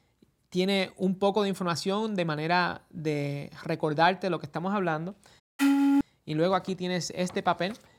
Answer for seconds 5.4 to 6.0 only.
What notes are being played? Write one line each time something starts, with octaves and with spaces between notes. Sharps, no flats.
C#4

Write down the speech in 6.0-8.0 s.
Y luego aquí tienes este papel